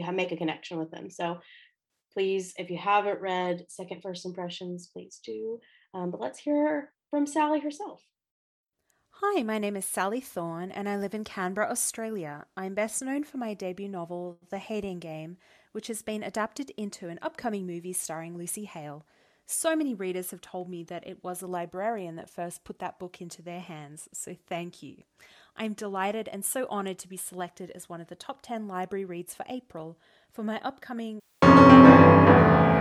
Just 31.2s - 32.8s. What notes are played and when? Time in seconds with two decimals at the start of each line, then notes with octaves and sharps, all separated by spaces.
31.42 G1 F2 C3 C#4
31.57 C#4
31.69 C4
31.84 G1 G2 E3 C#4
32.26 F1 E2 E3